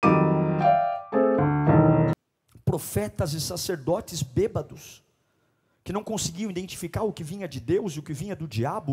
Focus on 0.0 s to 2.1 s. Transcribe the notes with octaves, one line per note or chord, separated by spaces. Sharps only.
F2 D#3 F#3 G3 D6 D#7
D5 E5 F5 G5
A3 C4 G#4 A4
D2
E1 B1 E2 D#3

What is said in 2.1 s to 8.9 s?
Profetas e sacerdotes bêbados, que não conseguiam identificar o que vinha de Deus e o que vinha do diabo,